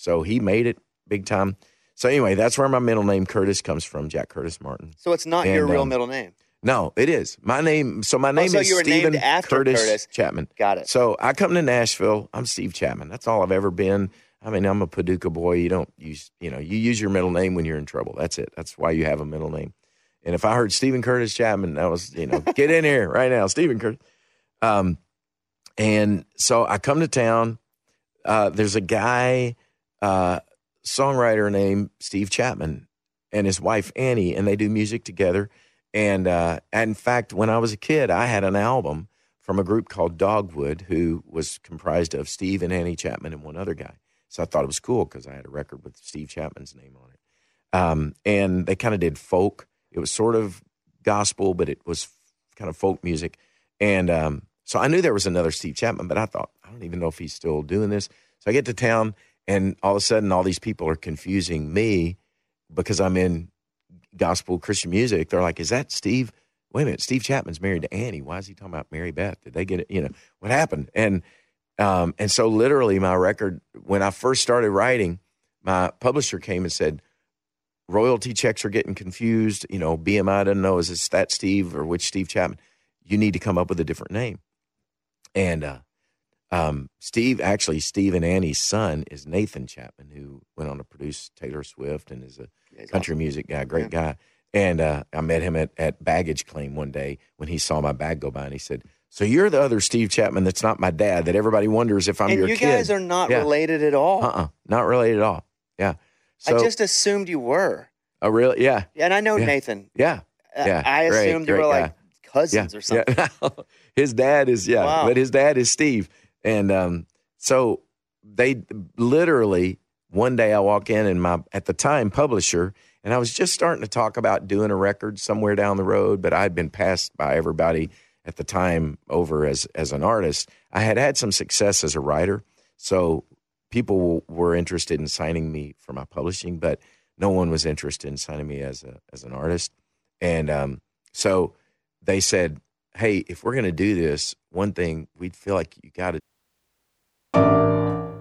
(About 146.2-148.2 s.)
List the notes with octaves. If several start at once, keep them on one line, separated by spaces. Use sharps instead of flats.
A1 D4 A#4 D5 E5 D6